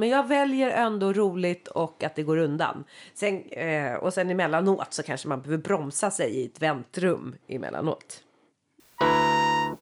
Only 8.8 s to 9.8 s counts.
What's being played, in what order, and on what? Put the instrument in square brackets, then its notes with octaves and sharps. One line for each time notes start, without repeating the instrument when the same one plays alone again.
[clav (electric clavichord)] D2 E4 B4 [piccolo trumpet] A#5